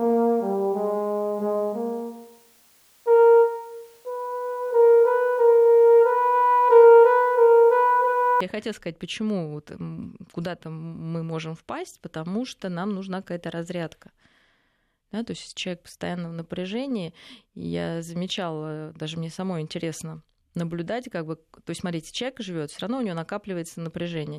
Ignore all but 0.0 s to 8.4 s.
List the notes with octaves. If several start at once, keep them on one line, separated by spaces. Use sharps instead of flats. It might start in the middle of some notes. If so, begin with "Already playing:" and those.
Already playing: A#3
G3
G#3
G#3
A#3
A#4
B4
A#4
B4
A#4
B4
A#4
B4
A#4
B4
B4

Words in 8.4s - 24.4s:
Я хотела сказать, почему вот куда-то мы можем впасть, потому что нам нужна какая-то разрядка. Да, то есть человек постоянно в напряжении. И я замечала, даже мне самой интересно, наблюдать, как бы, то есть, смотрите, человек живет, все равно у него накапливается напряжение.